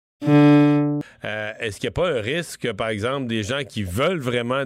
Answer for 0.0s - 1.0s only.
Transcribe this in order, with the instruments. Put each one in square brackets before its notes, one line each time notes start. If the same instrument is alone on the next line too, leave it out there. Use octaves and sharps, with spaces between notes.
[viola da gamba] D3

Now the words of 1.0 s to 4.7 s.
euh, est-ce qu'il n'y a pas un risque, par exemple, des gens qui veulent vraiment